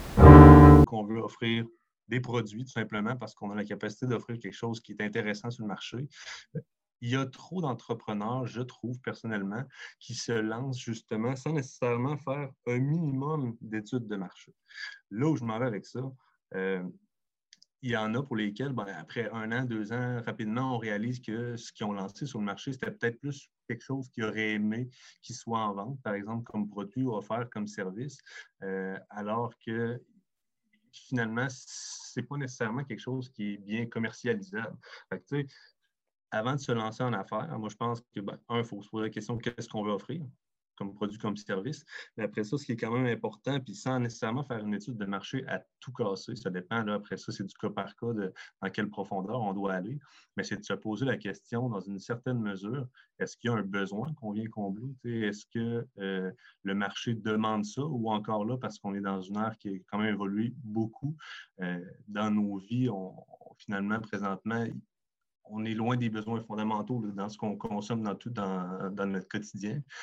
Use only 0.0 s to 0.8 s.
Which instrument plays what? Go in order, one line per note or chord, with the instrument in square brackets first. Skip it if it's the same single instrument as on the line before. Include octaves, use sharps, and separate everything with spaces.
[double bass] D#2 D3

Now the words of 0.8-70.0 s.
qu'on veut offrir des produits, tout simplement parce qu'on a la capacité d'offrir quelque chose qui est intéressant sur le marché. Il y a trop d'entrepreneurs, je trouve personnellement, qui se lancent justement sans nécessairement faire un minimum d'études de marché. Là où je m'en vais avec ça, euh, il y en a pour lesquels, ben, après un an, deux ans, rapidement, on réalise que ce qu'ils ont lancé sur le marché, c'était peut-être plus quelque chose qu'ils auraient aimé qu'il soit en vente, par exemple, comme produit ou offert comme service, euh, alors que finalement, ce n'est pas nécessairement quelque chose qui est bien commercialisable. avant de se lancer en affaires, moi, je pense que, ben, un, il faut se poser la question qu'est-ce qu'on veut offrir? Comme produit, comme service. Mais après ça, ce qui est quand même important, puis sans nécessairement faire une étude de marché à tout casser, ça dépend, là, après ça, c'est du cas par cas de dans quelle profondeur on doit aller, mais c'est de se poser la question dans une certaine mesure, est-ce qu'il y a un besoin qu'on vient combler? Est-ce que euh, le marché demande ça ou encore là, parce qu'on est dans une ère qui a quand même évolué beaucoup euh, dans nos vies, on, finalement, présentement, on est loin des besoins fondamentaux dans ce qu'on consomme dans, tout, dans, notre quotidien.